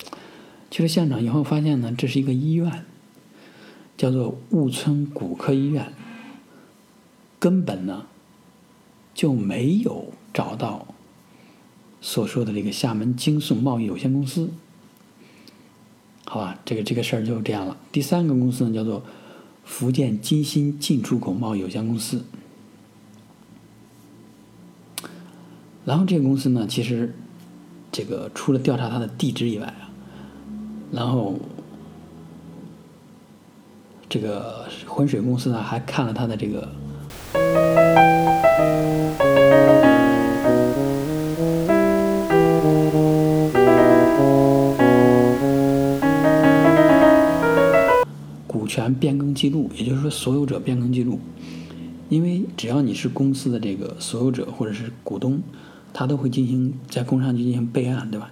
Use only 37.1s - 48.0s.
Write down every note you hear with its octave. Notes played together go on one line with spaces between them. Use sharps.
E3 C#5
D#5
E5
G5
G5
E5
D#3 D#5
C#3 C#5
C#5
D#4
D#4
A#2 C#4
B2 D#4
C#3
D#3
E3
G3 E4
E3 G4
D#3
D#3
B2 G4
E4
D#4
E4
C#3
B2 C#4
C#3
D#3 C#4
D#4
C#4
E4
D#4
C#4
D#4
E3
A#4
C#5
E5
B4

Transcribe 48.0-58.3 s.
股权变更记录，也就是说所有者变更记录，因为只要你是公司的这个所有者或者是股东，他都会进行在工商局进行备案，对吧？